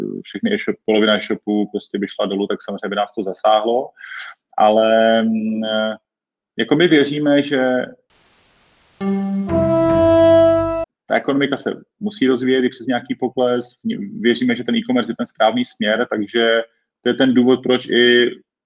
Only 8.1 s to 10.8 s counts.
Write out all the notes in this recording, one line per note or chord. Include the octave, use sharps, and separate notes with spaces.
G3
F1 E4
G1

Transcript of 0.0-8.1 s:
všechny e-shop, polovina e-shopů prostě by šla dolů, tak samozřejmě by nás to zasáhlo. Ale mm, eh, jako my věříme, že